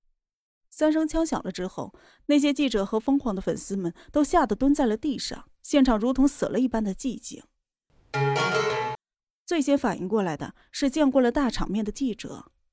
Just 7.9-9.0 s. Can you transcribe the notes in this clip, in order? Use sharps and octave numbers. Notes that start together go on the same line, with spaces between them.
C#3
F#3 A#3 F#4 A#4
G#3 A4
B2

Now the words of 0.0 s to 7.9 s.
三声枪响了之后，那些记者和疯狂的粉丝们都吓得蹲在了地上，现场如同死了一般的寂静。